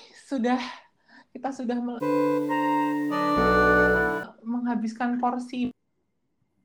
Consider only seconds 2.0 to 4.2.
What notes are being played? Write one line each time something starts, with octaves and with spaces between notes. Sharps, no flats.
D3 B4 C5
C5 A#5
F#3 D4 B4 D5 D#5
B1 A4 F#5
D3 E4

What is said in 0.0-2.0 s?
sudah kita sudah